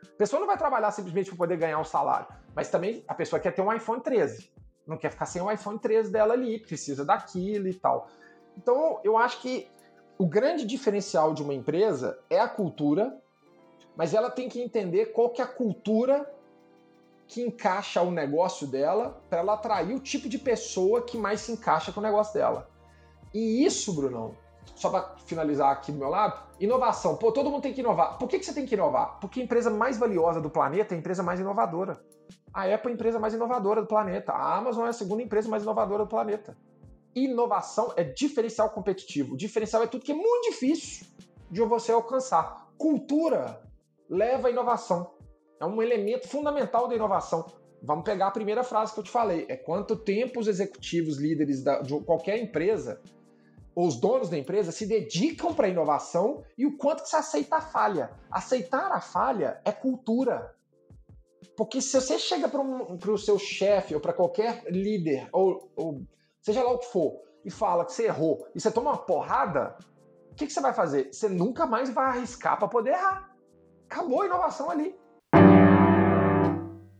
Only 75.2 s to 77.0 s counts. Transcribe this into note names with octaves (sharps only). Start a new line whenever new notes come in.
A1 G2 F#3 G3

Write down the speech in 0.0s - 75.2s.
A pessoa não vai trabalhar simplesmente para poder ganhar um salário, mas também a pessoa quer ter um iPhone 13. Não quer ficar sem o iPhone 13 dela ali, precisa daquilo e tal. Então eu acho que o grande diferencial de uma empresa é a cultura, mas ela tem que entender qual que é a cultura que encaixa o negócio dela para ela atrair o tipo de pessoa que mais se encaixa com o negócio dela. E isso, Brunão, só para finalizar aqui do meu lado, inovação. Pô, todo mundo tem que inovar. Por que, que você tem que inovar? Porque a empresa mais valiosa do planeta é a empresa mais inovadora. A Apple é a empresa mais inovadora do planeta. A Amazon é a segunda empresa mais inovadora do planeta. Inovação é diferencial competitivo. O diferencial é tudo que é muito difícil de você alcançar. Cultura leva a inovação. É um elemento fundamental da inovação. Vamos pegar a primeira frase que eu te falei. É quanto tempo os executivos, líderes da, de qualquer empresa os donos da empresa se dedicam para a inovação e o quanto que você aceita a falha. Aceitar a falha é cultura. Porque se você chega para um, o seu chefe ou para qualquer líder, ou, ou, seja lá o que for, e fala que você errou e você toma uma porrada, o que, que você vai fazer? Você nunca mais vai arriscar para poder errar. Acabou a inovação ali.